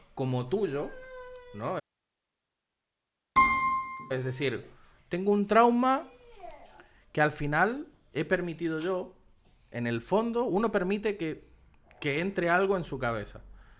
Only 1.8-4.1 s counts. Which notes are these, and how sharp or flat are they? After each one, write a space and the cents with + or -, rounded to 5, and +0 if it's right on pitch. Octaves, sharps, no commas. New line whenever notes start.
C6 +15